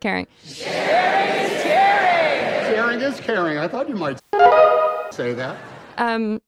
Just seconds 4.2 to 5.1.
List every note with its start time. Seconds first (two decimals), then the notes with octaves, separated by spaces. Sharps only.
4.33 G#4
4.39 F5
4.46 B4
4.52 D#5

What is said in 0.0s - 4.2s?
caring. Sharing is caring. Sharing is caring. I thought you might